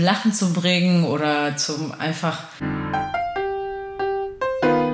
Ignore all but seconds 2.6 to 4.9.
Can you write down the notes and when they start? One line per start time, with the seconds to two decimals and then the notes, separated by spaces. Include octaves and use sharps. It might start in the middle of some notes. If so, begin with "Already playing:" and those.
Already playing: F2 D3 G3 C4 D#4
2.93 G5
3.14 F5
3.36 G4
3.99 G4
4.41 C5
4.62 D#3 B3 F4 B4